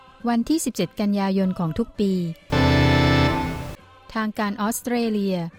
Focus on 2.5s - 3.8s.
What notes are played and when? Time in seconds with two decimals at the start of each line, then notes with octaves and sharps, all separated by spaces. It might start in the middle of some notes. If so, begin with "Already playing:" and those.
2.52 E2 C3 D4 A4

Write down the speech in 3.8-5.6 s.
ทางการออสเตรเลีย